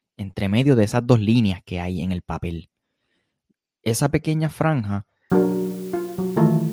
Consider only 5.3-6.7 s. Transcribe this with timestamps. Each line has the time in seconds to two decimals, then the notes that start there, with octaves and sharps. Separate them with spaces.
5.32 F#3 D4 A#4
5.93 F4
6.18 F#3
6.36 D#3 E3 A3 F4